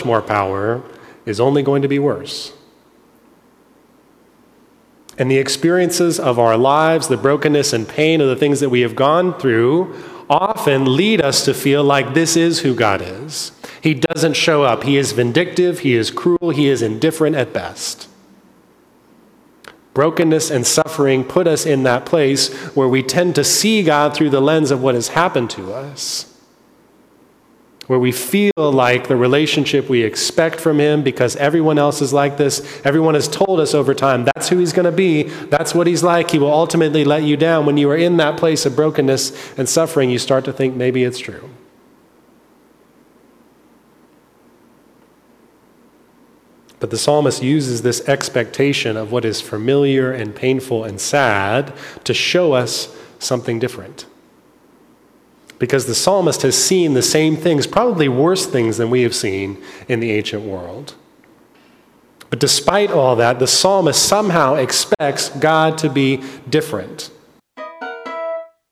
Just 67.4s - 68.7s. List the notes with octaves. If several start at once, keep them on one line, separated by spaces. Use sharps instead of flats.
E4 D#5
A#4 F#5
E4 E5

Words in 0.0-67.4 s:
more power is only going to be worse. And the experiences of our lives, the brokenness and pain of the things that we have gone through, often lead us to feel like this is who God is. He doesn't show up. He is vindictive, he is cruel, he is indifferent at best. Brokenness and suffering put us in that place where we tend to see God through the lens of what has happened to us where we feel like the relationship we expect from him because everyone else is like this. Everyone has told us over time that's who he's going to be, that's what he's like. He will ultimately let you down. When you are in that place of brokenness and suffering, you start to think maybe it's true. But the psalmist uses this expectation of what is familiar and painful and sad to show us something different because the psalmist has seen the same things, probably worse things than we have seen in the ancient world. But despite all that, the psalmist somehow expects God to be different.